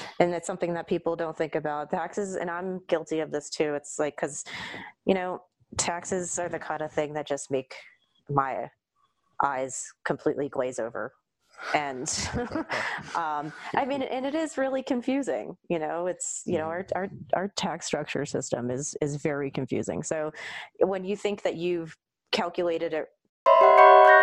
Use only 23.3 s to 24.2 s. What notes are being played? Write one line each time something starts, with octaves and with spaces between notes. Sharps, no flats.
C#5 D#5 E5 B5 C6
G4 F#5
D#5 F#5 B5 C#6 G6 C#7
C#6 F#6 G6 A#6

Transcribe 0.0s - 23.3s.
and it's something that people don't think about taxes, and I'm guilty of this too. It's like because, you know, taxes are the kind of thing that just make my eyes completely glaze over, and um, I mean, and it is really confusing. You know, it's you know our our our tax structure system is is very confusing. So when you think that you've calculated it